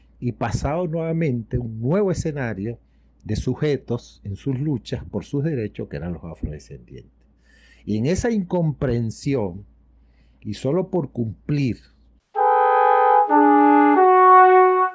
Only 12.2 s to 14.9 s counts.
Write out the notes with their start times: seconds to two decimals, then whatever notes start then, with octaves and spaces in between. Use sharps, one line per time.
12.37 G#4 A4 B4 G5 G#5
13.29 D4 G#4
13.97 F#4